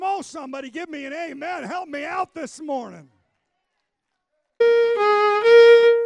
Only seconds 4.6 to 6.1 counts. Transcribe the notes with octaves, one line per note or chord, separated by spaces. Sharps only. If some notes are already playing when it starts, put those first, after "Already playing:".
Already playing: A#4
G#4
A#4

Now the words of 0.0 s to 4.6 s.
on, somebody, give me an amen. Help me out this morning.